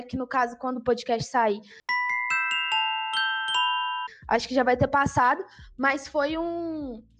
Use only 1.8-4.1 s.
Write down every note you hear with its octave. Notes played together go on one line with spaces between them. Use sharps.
B5 B6
C7
E6 G6 E7
F7
A5 F7
E6 G6 G7
G7
B5 F7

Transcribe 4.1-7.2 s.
acho que já vai ter passado, mas foi um,